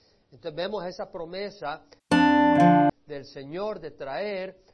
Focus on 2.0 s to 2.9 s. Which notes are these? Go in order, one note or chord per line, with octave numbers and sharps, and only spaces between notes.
F2 D4
D3 F3